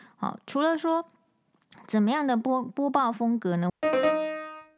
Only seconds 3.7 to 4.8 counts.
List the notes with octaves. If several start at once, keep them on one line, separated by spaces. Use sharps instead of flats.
D#4
C4
D#4